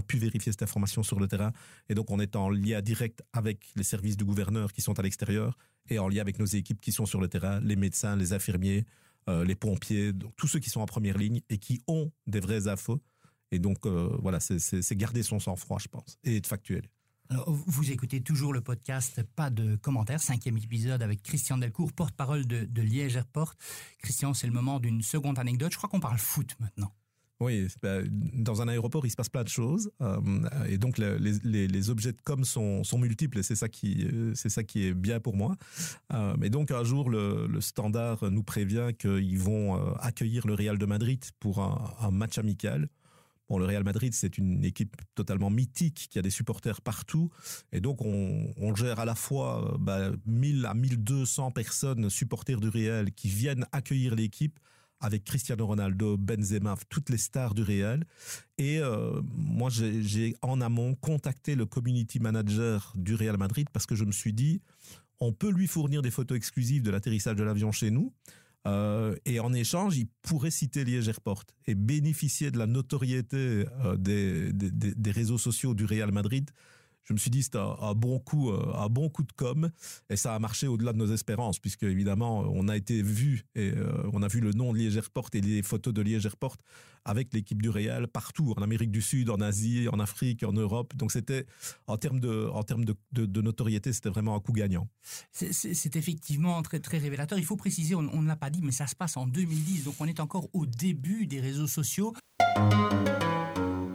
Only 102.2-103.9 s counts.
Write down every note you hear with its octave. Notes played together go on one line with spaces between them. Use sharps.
F5
G#2
G#3
G2
C#4
E3
F#2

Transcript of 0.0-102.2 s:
pu vérifier cette information sur le terrain? Et donc, on est en lien direct avec les services du gouverneur qui sont à l'extérieur et en lien avec nos équipes qui sont sur le terrain, les médecins, les infirmiers, les pompiers, tous ceux qui sont en première ligne et qui ont des vraies infos. Et donc, euh, voilà, c'est garder son sang-froid, je pense, et être factuel. Vous écoutez toujours le podcast Pas de commentaires, cinquième épisode avec Christian Delcourt, porte-parole de, de Liège Airport. Christian, c'est le moment d'une seconde anecdote. Je crois qu'on parle foot maintenant. Oui, dans un aéroport, il se passe plein de choses, euh, et donc les, objets de com sont, multiples, et c'est ça qui, c'est ça qui est bien pour moi. Euh, mais donc un jour, le, Standard nous prévient qu'ils vont euh, accueillir le Real de Madrid pour un, match amical. Bon, le Real Madrid, c'est une équipe totalement mythique qui a des supporters partout. Et donc, on, on gère à la fois bah, 1000 à 1200 personnes supporters du Real qui viennent accueillir l'équipe avec Cristiano Ronaldo, Benzema, toutes les stars du Real. Et euh, moi, j'ai en amont contacté le community manager du Real Madrid parce que je me suis dit, on peut lui fournir des photos exclusives de l'atterrissage de l'avion chez nous. Euh, et en échange, il pourrait citer Liège Airport et bénéficier de la notoriété euh, des, des, des réseaux sociaux du Real Madrid je me suis dit c'était un, bon coup, euh, un bon coup de com, et ça a marché au-delà de nos espérances, puisque évidemment on a été vu et euh, on a vu le nom de Liège Airport et les photos de Liège Airport avec l'équipe du Real partout, en Amérique du Sud, en Asie, en Afrique, en Europe. Donc c'était en termes de, en termes de, de, de notoriété, c'était vraiment un coup gagnant. C'est effectivement très très révélateur. Il faut préciser, on, ne l'a pas dit, mais ça se passe en 2010, donc on est encore au début des réseaux sociaux.